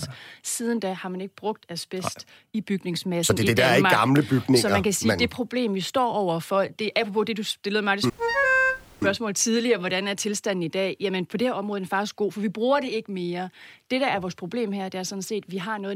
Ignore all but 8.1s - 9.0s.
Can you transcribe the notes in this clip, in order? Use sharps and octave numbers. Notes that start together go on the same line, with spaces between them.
A#4
A#5
C#5
C5